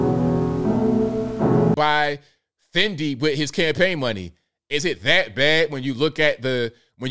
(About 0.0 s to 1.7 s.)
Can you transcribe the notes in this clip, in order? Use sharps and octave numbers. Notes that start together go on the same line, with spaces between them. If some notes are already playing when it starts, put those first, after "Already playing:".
Already playing: E1 E2 C#3 F#3 B3
B1 B2 A3
E1 E2 C#3 F#3 A3